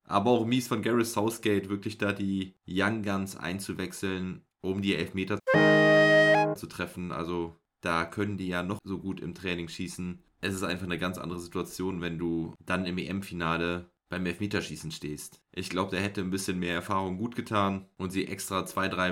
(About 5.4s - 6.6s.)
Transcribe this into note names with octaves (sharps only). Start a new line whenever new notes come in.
C5
D#3 G#3 D#4 A#4 D#5
G#5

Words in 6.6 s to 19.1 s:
zu treffen. Also da können die ja noch so gut im Training schießen. Es ist einfach eine ganz andere Situation, wenn du dann im EM-Finale beim Elfmeterschießen stehst. Ich glaube, der hätte ein bisschen mehr Erfahrung gut getan und sie extra zwei, drei